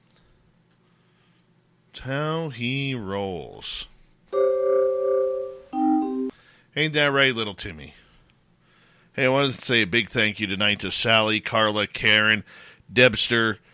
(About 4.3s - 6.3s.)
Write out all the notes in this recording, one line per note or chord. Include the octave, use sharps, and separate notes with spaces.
G4 C5 C#5 D6
C4 D#4 G5
C4 G4